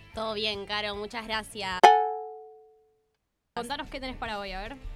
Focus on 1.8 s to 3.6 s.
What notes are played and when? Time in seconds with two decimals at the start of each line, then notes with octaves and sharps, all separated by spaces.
1.83 A4 F#5 G#5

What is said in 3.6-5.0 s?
Contanos qué tenés para hoy, a ver.